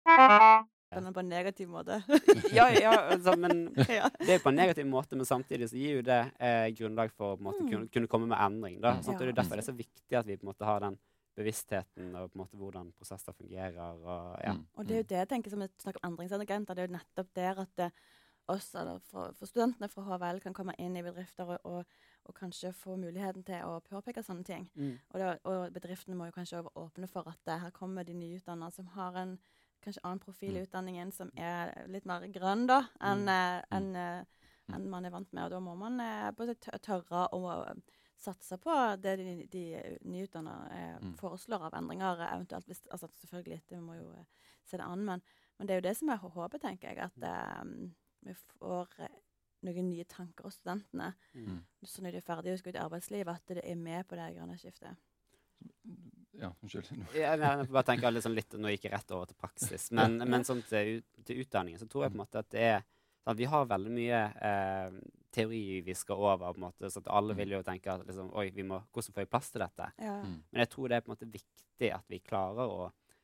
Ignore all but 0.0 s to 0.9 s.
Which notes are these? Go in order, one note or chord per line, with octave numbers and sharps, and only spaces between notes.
E4
C4
G#3
A3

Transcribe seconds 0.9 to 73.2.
Spennende på en negativ måte. Ja, ja, altså, men ja. det er på en negativ måte, men samtidig så gir jo det uh, grunnlag for å Mm. kunne, kunne komme med endring. Da. Mm. Sant? Og det er derfor det er så viktig at vi på en måte har den bevisstheten og på en måte hvordan prosesser fungerer. Og, ja. Mm. Og det er jo det jeg tenker som vi snakker om endringsagenter. Det er jo nettopp der at det, oss, eller for, for studentene fra HVL, kan komme inn i bedrifter og, og, og kanskje få muligheten til å påpeke sånne ting. Mm. Og, det, og bedriftene må jo kanskje åpne for at eh, her kommer de nyutdannede som har en kanskje annen profil i Mm. utdanningen som er litt mer grønn da, enn Mm. eh, Mm. enn, eh, man er vant med. Og da må man eh, både tørre å eh, satse på det de, de nyutdannede eh, Mm. foreslår av endringer, eh, eventuelt hvis Altså selvfølgelig, det må jo eh, se det an, men, men det er jo det som er hå- håpet, tenker jeg, at eh, vi får eh, noen nye tanker hos studentene. Mm. Så når de er ferdige og skal ut i arbeidslivet, at det er med på det grønne skiftet. Ja, unnskyld. Ja, jeg bare tenke litt sånn litt, Nå gikk jeg rett over til praksis, men, men sånn til, til utdanningen så tror jeg på en måte at det er sånn at Vi har veldig mye eh, teori vi skal over, på en måte, så at alle vil jo tenke at liksom, Oi, vi må, hvordan får vi plass til dette? Ja. Mm. Men jeg tror det er på en måte viktig at vi klarer å,